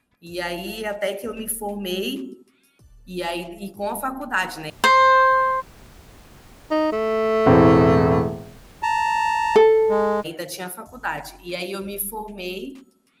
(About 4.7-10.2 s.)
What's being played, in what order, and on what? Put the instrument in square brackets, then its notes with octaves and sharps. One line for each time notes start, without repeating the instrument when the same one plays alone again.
[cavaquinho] C5
[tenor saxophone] D#4
A3
[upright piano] E1 A2 C4
[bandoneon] A5 A#5
[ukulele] A4
[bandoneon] G#3